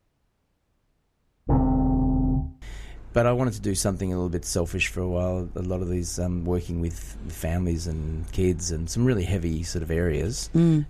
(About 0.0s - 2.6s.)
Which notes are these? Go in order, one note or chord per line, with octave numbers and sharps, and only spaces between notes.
E1 D2 C3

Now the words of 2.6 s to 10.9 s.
But I wanted to do something a little bit selfish for a while. A lot of these um, working with families and kids and some really heavy sort of areas Mm.